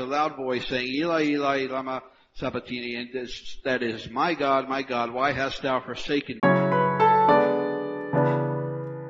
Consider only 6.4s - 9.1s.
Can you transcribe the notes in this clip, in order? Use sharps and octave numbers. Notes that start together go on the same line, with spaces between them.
C#3 F#3 C#4 E4 C#5 C#6
B4 B5
A4 A5
D3 G#3 B3 D5
C#3 E3 B3 D4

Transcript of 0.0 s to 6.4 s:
loud voice saying, Eli, Eli, lama sabachthani, and this, that is, my God, my God, why hast thou forsaken